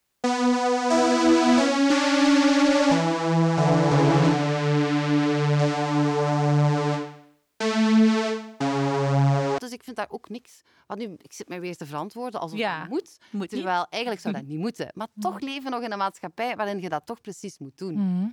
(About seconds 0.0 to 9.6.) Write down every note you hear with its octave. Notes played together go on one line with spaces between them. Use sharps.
B3
E4
C#4
D4
D4
E3
D3
C#3
D3
D3
A3
C#3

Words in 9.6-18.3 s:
Dus ik vind daar ook niks. Want nu, ik zit mij weer te verantwoorden alsof Ja, het moet. moet terwijl eigenlijk zou dat niet moeten. Maar toch leven we nog in een maatschappij waarin je dat toch precies moet doen.